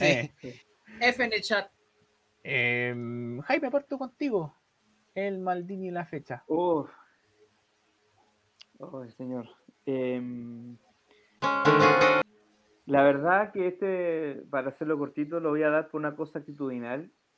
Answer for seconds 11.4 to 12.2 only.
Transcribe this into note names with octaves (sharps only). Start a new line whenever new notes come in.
G#3 C#4
D3 D#3 G#3 A3 C#4 D4
C4 C#4 F4 F#4 G#4
C#4 D4 A4 C5 D5 D#5